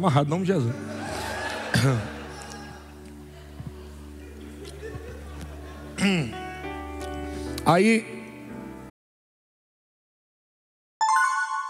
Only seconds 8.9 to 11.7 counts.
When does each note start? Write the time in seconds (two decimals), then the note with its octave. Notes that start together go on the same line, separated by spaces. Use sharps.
11.01 A5
11.09 C6
11.16 F#6
11.24 C#6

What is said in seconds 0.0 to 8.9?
amarrado, em nome de Jesus. Aí